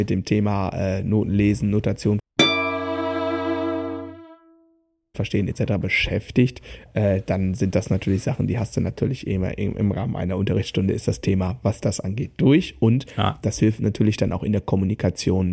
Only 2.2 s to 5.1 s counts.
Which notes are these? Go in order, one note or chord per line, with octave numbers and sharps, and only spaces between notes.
F#2 E4 D6